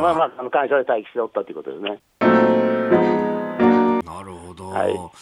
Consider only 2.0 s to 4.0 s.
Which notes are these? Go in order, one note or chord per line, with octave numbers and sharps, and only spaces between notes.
A#2 F#3 A3 C4 D#4
F3 G#3 B3 D#4
F#3 A#3 D4 F#4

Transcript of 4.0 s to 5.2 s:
なるほど。はい、